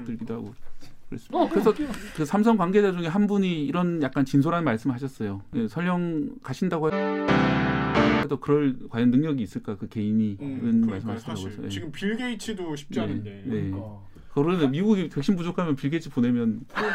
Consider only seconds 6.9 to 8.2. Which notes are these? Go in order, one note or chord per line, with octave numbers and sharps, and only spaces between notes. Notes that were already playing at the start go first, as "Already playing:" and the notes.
Already playing: G3 D4 A4
D2 C3 E3 G3
C2 A#2 A3 D4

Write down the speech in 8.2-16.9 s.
해도 그럴 과연 능력이 있을까 그 개인이 음, 이런 그러니까요, 말씀하시더라고요. 사실 예. 지금 빌 게이츠도 쉽지 네, 않은데. 네. 어. 그러네 미국이 백신 부족하면 빌게이츠 보내면.